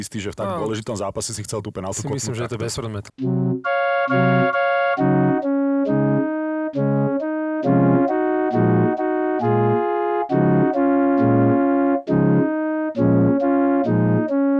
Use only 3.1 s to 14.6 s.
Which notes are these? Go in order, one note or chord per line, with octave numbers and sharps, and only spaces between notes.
C3 F#3
C#5 F5
C3 F#3 C#5 F5
C#5 F5
C#3 F#3 D#4 F#4
C#4
C#3 G#3 D#4
C#3 G#3 C#4
D#4
C3 F3 G#3 C#4 F4
D#4 F#4
A#2 F3 G#3 D#4 F#4
D#4 F#4
A#2 G#3 F4 G#4
C#3 F3 G#3 D#4 F#4
C#4 F4
A#2 G#3
C#3 F3 G#3 D#4
A#2 F3 G#3 C#4
C#4 F4
A#2 F3 G#3 D#4
C#4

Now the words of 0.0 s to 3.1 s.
istý, že v tak No. dôležitom zápase si chcel tú penaltu Si myslím, že je to bezpredmetné,